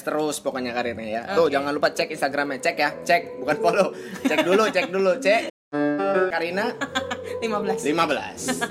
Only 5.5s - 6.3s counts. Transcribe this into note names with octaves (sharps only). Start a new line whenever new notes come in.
D3
G3
F#3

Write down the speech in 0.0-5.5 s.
terus pokoknya karirnya ya. Tuh Oke. jangan lupa cek Instagramnya cek ya, cek bukan follow. Cek dulu, cek dulu, cek